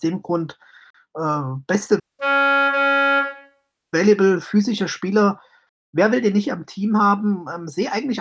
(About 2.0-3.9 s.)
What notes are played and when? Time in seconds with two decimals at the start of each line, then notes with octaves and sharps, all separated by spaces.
2.21 C#4
2.72 C#4